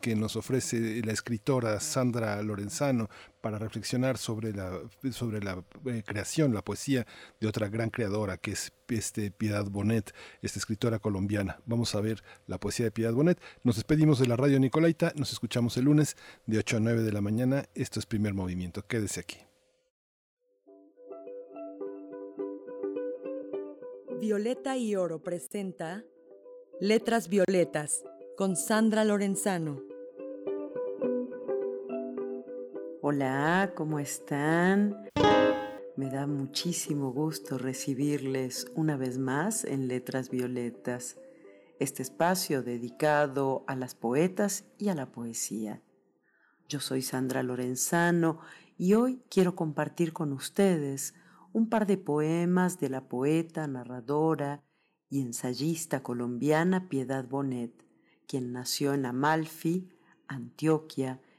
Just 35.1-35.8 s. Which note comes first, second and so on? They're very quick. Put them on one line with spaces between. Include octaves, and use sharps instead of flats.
D4 B4 G#4 D#4 C4